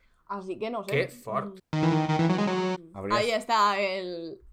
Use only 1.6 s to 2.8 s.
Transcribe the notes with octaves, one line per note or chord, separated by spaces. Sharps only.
D#3
E3
D#3
D#3
E3
F#3
G#3
F#3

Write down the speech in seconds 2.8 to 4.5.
Mm. Habrías- Ahí está el.